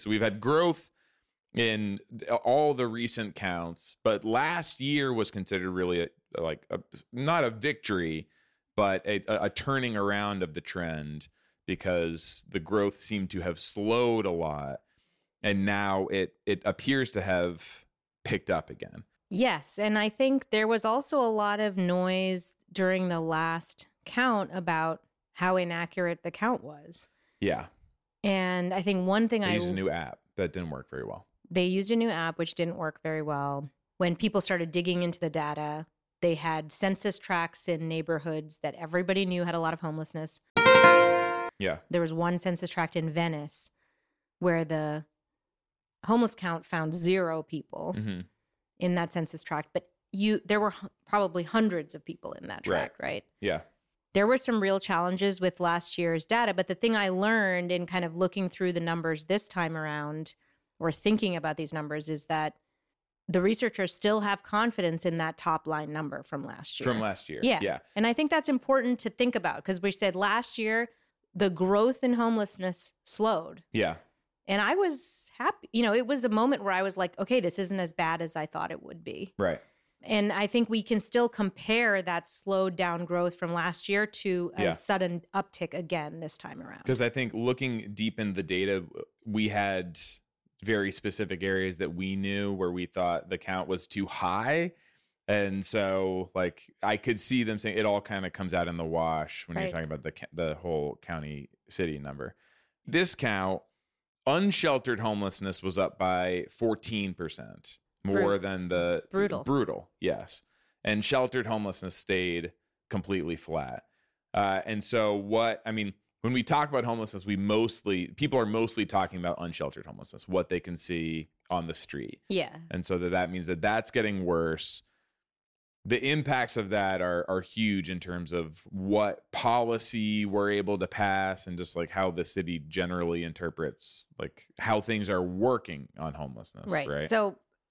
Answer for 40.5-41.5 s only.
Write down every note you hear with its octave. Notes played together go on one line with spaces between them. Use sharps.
A#4
C5
A#4
F4